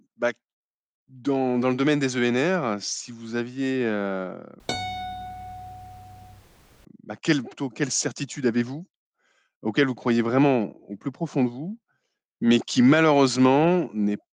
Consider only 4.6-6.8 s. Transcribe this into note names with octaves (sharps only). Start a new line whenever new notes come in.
B1 G2 F#5